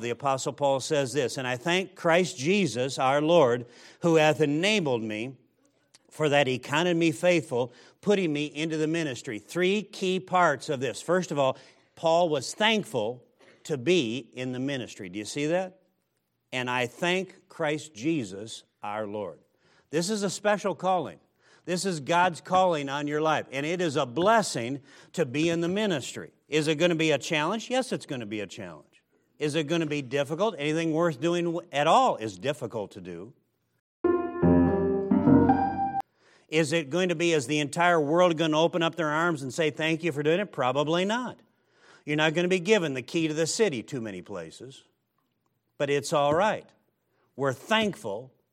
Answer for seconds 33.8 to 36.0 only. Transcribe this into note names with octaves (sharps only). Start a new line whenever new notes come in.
F4
F2
G3
G2
F#1
G5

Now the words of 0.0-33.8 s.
The apostle Paul says this, "And I thank Christ Jesus our Lord, who hath enabled me for that he counted me faithful, putting me into the ministry." Three key parts of this. First of all, Paul was thankful to be in the ministry. Do you see that? And I thank Christ Jesus our Lord. This is a special calling. This is God's calling on your life, and it is a blessing to be in the ministry. Is it going to be a challenge? Yes, it's going to be a challenge. Is it going to be difficult? Anything worth doing at all is difficult to do.